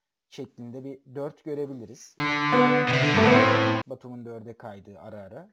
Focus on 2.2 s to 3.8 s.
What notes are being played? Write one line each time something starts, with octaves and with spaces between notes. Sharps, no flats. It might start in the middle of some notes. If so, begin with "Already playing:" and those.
Already playing: D3
B3
B2
C3
D3
G2 A3
A2 B3
C4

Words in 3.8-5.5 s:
Batum'un 4'e kaydığı ara ara.